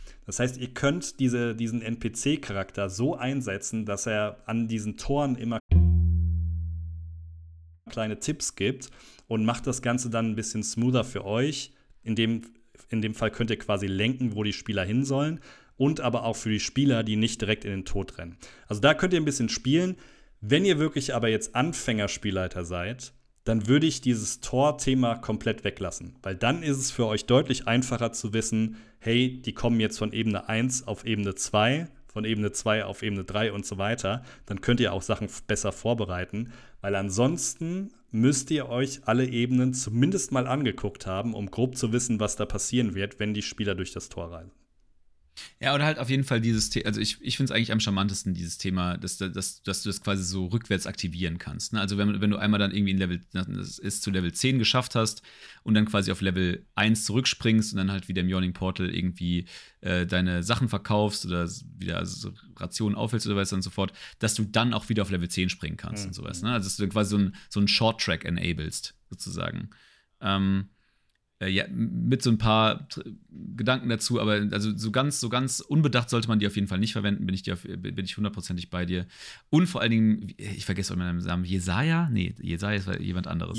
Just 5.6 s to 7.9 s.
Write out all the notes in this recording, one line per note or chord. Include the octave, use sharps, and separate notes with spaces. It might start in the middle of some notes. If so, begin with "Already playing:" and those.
E2 F3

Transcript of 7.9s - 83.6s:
kleine Tipps gibt und macht das Ganze dann ein bisschen smoother für euch. In dem, in dem Fall könnt ihr quasi lenken, wo die Spieler hin sollen und aber auch für die Spieler, die nicht direkt in den Tod rennen. Also da könnt ihr ein bisschen spielen. Wenn ihr wirklich aber jetzt Anfängerspielleiter seid, dann würde ich dieses Tor-Thema komplett weglassen. Weil dann ist es für euch deutlich einfacher zu wissen, hey, die kommen jetzt von Ebene 1 auf Ebene 2 von Ebene 2 auf Ebene 3 und so weiter, dann könnt ihr auch Sachen besser vorbereiten, weil ansonsten müsst ihr euch alle Ebenen zumindest mal angeguckt haben, um grob zu wissen, was da passieren wird, wenn die Spieler durch das Tor reisen. Ja, oder halt auf jeden Fall dieses Thema, also ich, ich finde es eigentlich am charmantesten, dieses Thema, dass, dass, dass du das quasi so rückwärts aktivieren kannst. Ne? Also wenn, wenn du einmal dann irgendwie in Level, das ist zu Level 10 geschafft hast und dann quasi auf Level 1 zurückspringst und dann halt wieder im Yawning Portal irgendwie äh, deine Sachen verkaufst oder wieder also Rationen aufhältst oder was und so fort, dass du dann auch wieder auf Level 10 springen kannst mhm. und sowas. Ne? Also dass du quasi so ein, so ein Short-Track enablest, sozusagen. Ähm, äh, ja, mit so ein paar Gedanken dazu, aber also so ganz, so ganz unbedacht sollte man die auf jeden Fall nicht verwenden, bin ich, dir, bin ich hundertprozentig bei dir. Und vor allen Dingen, ich vergesse auch meinen Namen, Jesaja? Nee, Jesaja ist jemand anderes.